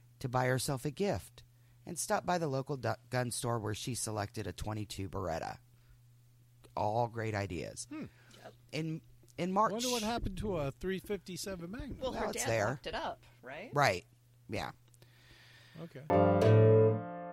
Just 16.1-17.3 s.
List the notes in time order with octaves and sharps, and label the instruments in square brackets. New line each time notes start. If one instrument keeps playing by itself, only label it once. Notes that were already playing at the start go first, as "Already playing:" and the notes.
Already playing: [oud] G2 G3 [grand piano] F3 D4 A4 F5
[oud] A2 A3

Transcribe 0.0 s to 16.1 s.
to buy herself a gift and stopped by the local du- gun store where she selected a 22 Beretta. All great ideas. In in March, Hmm. Wonder what happened to a 357 Magnum. Well, Well, her it's dad there. locked it up, right? right? Yeah. okay.